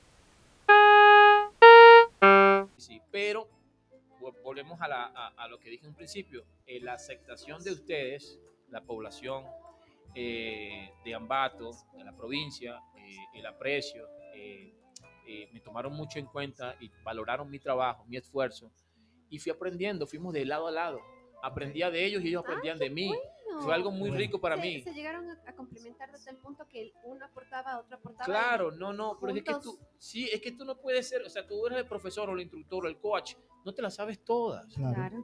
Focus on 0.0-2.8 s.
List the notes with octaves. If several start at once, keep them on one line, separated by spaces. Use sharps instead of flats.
G#4
A#4
G3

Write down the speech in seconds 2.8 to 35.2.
sí, pero vo- volvemos a, la- a- a lo que dije en un principio, eh, la aceptación de ustedes, la población eh, de Ambato, de la provincia, eh, el aprecio, eh, eh, me tomaron mucho en cuenta y valoraron mi trabajo, mi esfuerzo, y fui aprendiendo, fuimos de lado a lado, aprendía de ellos y ellos aprendían qué de mí, bueno. Fue algo muy Bueno. rico para se, mí. Se llegaron a, complementar desde el punto que uno aportaba, otro aportaba. Claro, no, no, pero es que tú, juntos. sí, es que tú no puedes ser, o sea, tú eres el profesor o el instructor o el coach, no te las sabes todas. Claro.